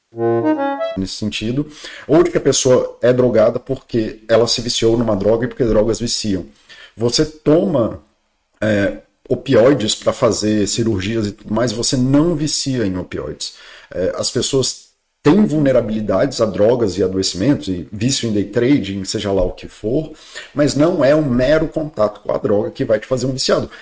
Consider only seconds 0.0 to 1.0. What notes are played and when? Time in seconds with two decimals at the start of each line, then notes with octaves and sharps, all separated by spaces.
0.15 A#2
0.43 D#4
0.56 C#4
0.80 E5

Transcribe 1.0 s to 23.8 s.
nesse sentido, ou de que a pessoa é drogada porque ela se viciou numa droga e porque drogas viciam. Você toma é, opioides para fazer cirurgias e tudo mais, você não vicia em opioides. É, as pessoas tem vulnerabilidades a drogas e adoecimentos, e vício em day trading, seja lá o que for, mas não é um mero contato com a droga que vai te fazer um viciado.